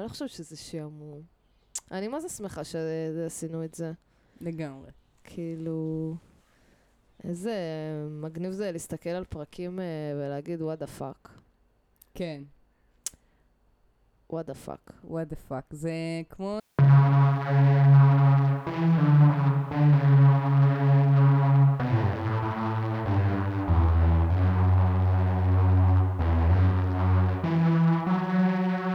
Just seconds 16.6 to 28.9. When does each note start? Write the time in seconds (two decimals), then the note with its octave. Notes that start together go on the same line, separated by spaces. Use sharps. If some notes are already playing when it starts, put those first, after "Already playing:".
16.79 C#3
18.67 E3
18.98 D3
19.29 C#3
19.71 D3
19.92 C#3
21.80 B2
21.91 A2
22.03 G2
22.13 A2
22.42 A2
23.06 G2
23.68 E2
24.30 F#2
26.19 E2
26.50 F#2
27.44 E3
28.07 F#3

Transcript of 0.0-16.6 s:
לא חושבת שזה שעמום. אני מה זה שמחה שעשינו את זה. לגמרי. כאילו, איזה מגניב זה להסתכל על פרקים אה, ולהגיד what the fuck. כן, what the fuck. what the fuck. זה כמו